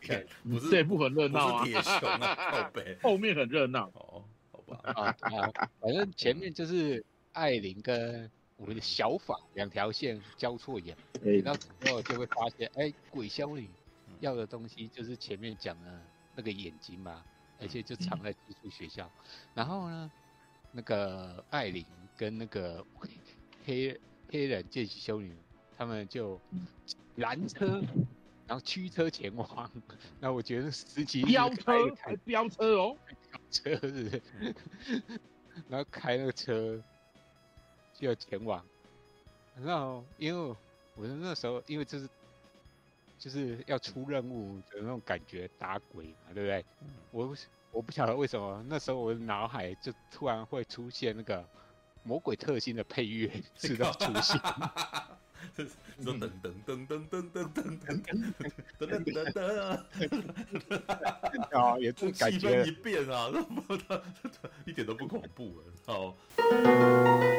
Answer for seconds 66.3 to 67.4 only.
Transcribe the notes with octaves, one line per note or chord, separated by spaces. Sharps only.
A#4
B3
B2
F4
A#5
B4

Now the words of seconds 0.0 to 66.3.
不是这部很热闹啊，铁熊啊，后面很热闹哦。啊啊！反正前面就是艾琳跟我们的小法两条线交错演，然后之后就会发现，哎，鬼修女要的东西就是前面讲的那个眼睛嘛，而且就藏在寄宿学校。然后呢，那个艾琳跟那个黑黑人见习修女，他们就拦车，然后驱车前往。那我觉得实际飙车还飙车哦。车子，然后开那个车就要前往，然后因为我那时候因为这是就是要出任务的那种感觉，打鬼嘛，对不对？我我不晓得为什么那时候我的脑海就突然会出现那个魔鬼特性的配乐，直到出现。说噔噔噔噔噔噔噔噔噔噔噔噔，啊，也是感觉一变啊，一点都不恐怖哦，